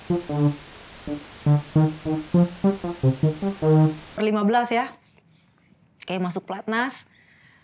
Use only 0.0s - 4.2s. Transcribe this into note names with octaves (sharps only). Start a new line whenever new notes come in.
F3
D3
D3
D3
D#3
D#3
F3
G3
F3
C3
D#3
G3
D#3